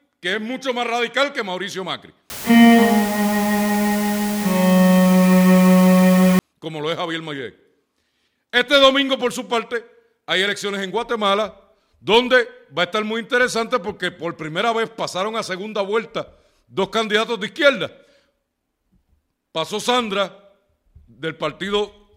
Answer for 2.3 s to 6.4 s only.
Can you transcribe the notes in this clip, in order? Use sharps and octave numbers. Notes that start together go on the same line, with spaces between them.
A#3
G#3
F#3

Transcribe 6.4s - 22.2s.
como lo es Javier Mayé. Este domingo, por su parte, hay elecciones en Guatemala, donde va a estar muy interesante porque por primera vez pasaron a segunda vuelta dos candidatos de izquierda Pasó Sandra del partido